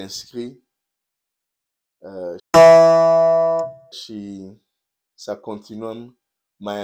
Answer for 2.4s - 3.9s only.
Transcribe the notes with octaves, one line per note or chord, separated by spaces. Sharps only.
E3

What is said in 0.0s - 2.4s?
înscrii uh,